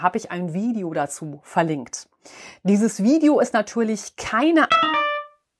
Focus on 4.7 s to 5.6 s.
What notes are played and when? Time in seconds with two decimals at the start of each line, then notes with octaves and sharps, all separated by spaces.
4.72 E5
4.83 D#4
4.94 D5